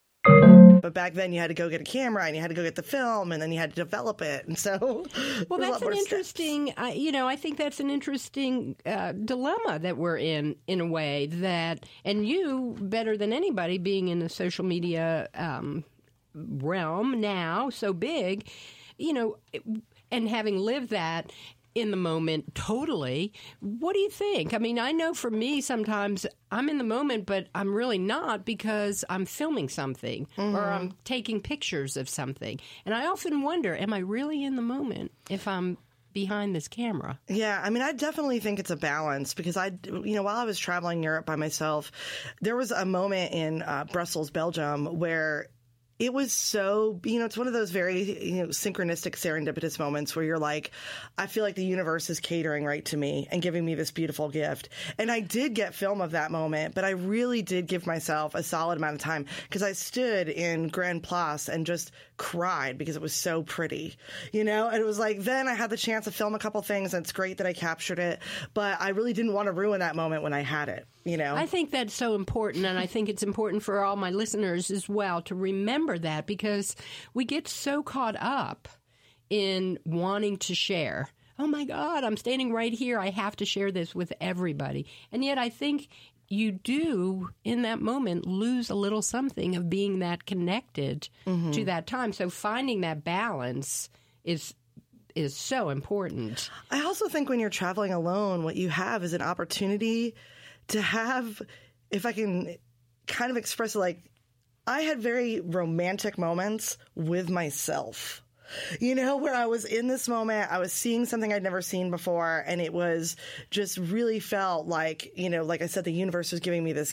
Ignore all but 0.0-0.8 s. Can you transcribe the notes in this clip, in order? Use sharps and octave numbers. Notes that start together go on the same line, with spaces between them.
D3 G3 A#4 C#5 D#6 C7
F#3 A3 C5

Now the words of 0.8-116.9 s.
But back then, you had to go get a camera and you had to go get the film and then you had to develop it. And so, well, that's an interesting, uh, you know, I think that's an interesting uh, dilemma that we're in, in a way that, and you better than anybody being in the social media um, realm now, so big, you know, and having lived that, in the moment totally. What do you think? I mean, I know for me, sometimes I'm in the moment, but I'm really not because I'm filming something mm-hmm. or I'm taking pictures of something. And I often wonder, am I really in the moment if I'm behind this camera. Yeah, I mean, I definitely think it's a balance because I, you know, while I was traveling Europe by myself, there was a moment in uh, Brussels, Belgium, where it was so, you know, it's one of those very, you know, synchronistic, serendipitous moments where you're like, I feel like the universe is catering right to me and giving me this beautiful gift. And I did get film of that moment, but I really did give myself a solid amount of time because I stood in Grand Place and just cried because it was so pretty, you know? And it was like, then I had the chance to film a couple things and it's great that I captured it, but I really didn't want to ruin that moment when I had it, you know? I think that's so important, and I think it's important for all my listeners as well to remember that because we get so caught up in wanting to share. Oh my God, I'm standing right here. I have to share this with everybody. And yet, I think you do in that moment lose a little something of being that connected mm-hmm. to that time. So, finding that balance is is so important. I also think when you're traveling alone, what you have is an opportunity to have, if I can kind of express it like, I had very romantic moments with myself. You know, where I was in this moment, I was seeing something I'd never seen before, and it was just really felt like, you know, like I said, the universe was giving me this